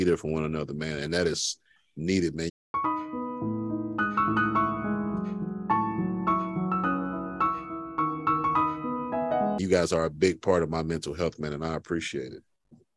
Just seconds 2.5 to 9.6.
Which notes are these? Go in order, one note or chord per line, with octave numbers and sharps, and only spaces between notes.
C#6
D#4 B5 D#6
B3
A2
D#4
G#3 D#6 F#6
C#6 E6
A2
D#6 F#6
E4 C#6 E6
G#3
F#3
F#3
A2 A5 C#6
F#3
E4 C#6 E6
F#3
E6
C#4 D#6 F#6
E4
E4 C#6 E6
E4
D#3 C#6 E6
D#3 C#6 E6
C#6
D#4 B5 D#6
B3
B3 E5 G#5
D#5 F#5
G#3